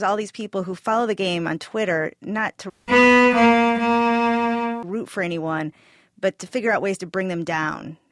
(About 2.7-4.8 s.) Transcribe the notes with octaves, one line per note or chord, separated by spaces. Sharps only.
B3
A#3
A#3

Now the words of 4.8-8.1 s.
root for anyone, but to figure out ways to bring them down,